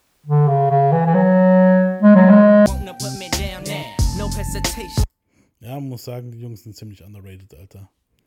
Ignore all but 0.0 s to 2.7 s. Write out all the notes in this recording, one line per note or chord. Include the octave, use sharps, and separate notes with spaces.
D3
C#3
C#3
E3
E3
F#3
G#3
F#3
G#3